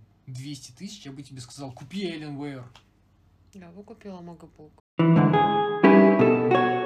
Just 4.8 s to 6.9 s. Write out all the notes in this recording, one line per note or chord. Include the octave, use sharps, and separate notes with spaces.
E3
G#2 D3 E3
G#4
G3 C#4 D#4 E4 G4 B4
B2 A4
F#4 C#5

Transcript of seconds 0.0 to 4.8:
200 тысяч, я бы тебе сказал, купи Alienware, Я бы купила MacBook.